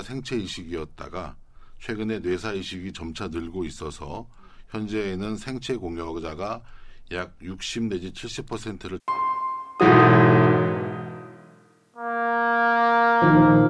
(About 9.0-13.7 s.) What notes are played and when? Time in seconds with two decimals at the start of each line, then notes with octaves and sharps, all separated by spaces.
9.08 C6
9.80 E1 G#2 E3 F#3 D#6
11.96 A#3
13.22 A#1 D#3 F3